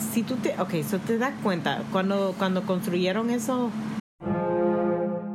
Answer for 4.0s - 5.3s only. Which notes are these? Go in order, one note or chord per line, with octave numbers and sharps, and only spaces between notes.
F3 G#3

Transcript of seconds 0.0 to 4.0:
si tú te. Ok, eso te das cuenta. Cuando, cuando construyeron esos,